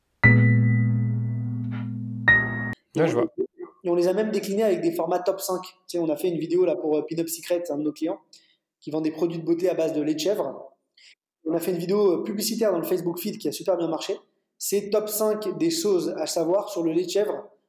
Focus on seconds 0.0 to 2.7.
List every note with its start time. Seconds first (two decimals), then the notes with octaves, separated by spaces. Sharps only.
0.24 A#2 G#3 B3 B6
2.28 A#6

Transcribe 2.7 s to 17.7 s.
Et, on, je vois. et on les a même déclinés avec des formats top 5. Tu sais, on a fait une vidéo là pour euh, Pinup Secret, un de nos clients, qui vend des produits de beauté à base de lait de chèvre. On a fait une vidéo euh, publicitaire dans le Facebook Feed qui a super bien marché. C'est top 5 des choses à savoir sur le lait de chèvre